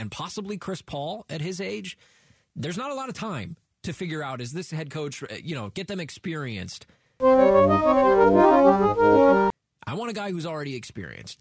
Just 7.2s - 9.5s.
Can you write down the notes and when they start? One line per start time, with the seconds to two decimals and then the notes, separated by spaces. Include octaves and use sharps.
7.22 C4 C5
7.37 G3 C#5
7.54 G2 C#5
7.69 D#4 D#5
7.85 C4 C#5
7.96 C#5
8.01 G3 C5
8.17 G2 A#4
8.33 D#4 F4
8.42 G4
8.48 C#4 F4
8.64 G3 G4
8.80 G#2 G#4
8.96 G#2 A#4
9.12 C#4
9.28 G3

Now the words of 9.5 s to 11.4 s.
I want a guy who's already experienced.